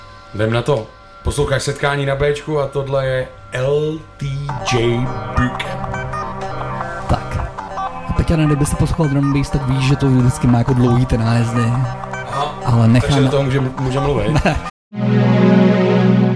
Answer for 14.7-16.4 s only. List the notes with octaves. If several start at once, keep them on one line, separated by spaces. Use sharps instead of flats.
B2 F#3 G#3